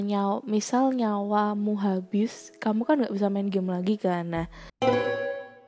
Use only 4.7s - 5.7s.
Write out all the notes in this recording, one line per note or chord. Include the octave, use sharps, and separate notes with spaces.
C4
B4
C#5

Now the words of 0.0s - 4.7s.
nyaw misal nyawamu habis kamu kan nggak bisa main game lagi kan? Nah